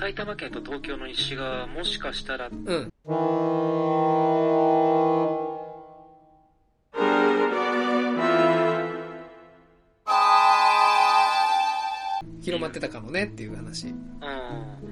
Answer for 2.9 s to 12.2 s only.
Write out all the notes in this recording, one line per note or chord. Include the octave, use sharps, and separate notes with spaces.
D#3 E3
G3 B3 D4 G#4 A#4 C5
B3 F#4 D5
E3 C4 E4 F4 A4 E5
G#3 G5 A5 B5 D#6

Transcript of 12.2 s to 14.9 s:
広まってたかもねっていう話。うん。